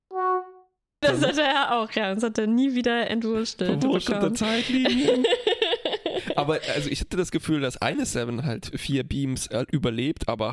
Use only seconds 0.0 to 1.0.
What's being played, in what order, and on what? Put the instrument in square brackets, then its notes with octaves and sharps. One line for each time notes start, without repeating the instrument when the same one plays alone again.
[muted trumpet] F#4